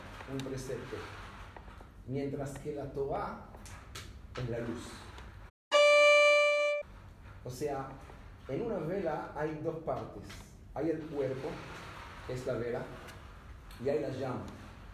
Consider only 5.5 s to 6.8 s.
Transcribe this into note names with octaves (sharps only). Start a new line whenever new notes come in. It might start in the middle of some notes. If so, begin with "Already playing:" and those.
D5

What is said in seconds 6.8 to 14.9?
O sea, en una vela hay dos partes. Hay el cuerpo, que es la vela, y hay la llama,